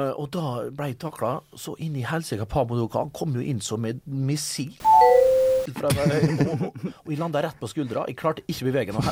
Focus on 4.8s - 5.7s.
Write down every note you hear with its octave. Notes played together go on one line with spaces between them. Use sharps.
A5
F#5
B4
C5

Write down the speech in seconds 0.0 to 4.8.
og da ble jeg takla så inn i helsike Pamodoka. Han kom jo inn som et missil.